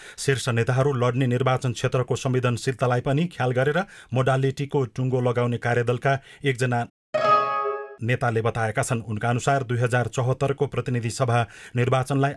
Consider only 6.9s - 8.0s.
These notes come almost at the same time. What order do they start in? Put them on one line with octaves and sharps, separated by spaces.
D#5 C#5 E5 G#4